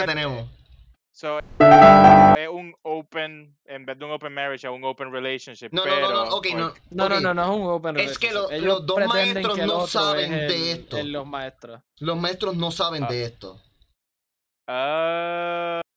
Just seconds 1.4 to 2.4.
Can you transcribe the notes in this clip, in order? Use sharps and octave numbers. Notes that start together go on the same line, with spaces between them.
D3 E5
G5
G2 E5
G1 G5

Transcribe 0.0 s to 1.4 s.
que tenemos. So,